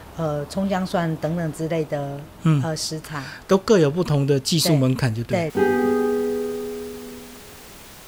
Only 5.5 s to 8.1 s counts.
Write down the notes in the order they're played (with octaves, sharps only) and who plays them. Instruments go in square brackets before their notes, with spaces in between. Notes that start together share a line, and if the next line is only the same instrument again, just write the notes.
[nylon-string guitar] B3 G4 G#4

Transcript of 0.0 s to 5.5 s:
呃，葱姜蒜等等之类的，呃，食材都各有不同的技术门槛，就对。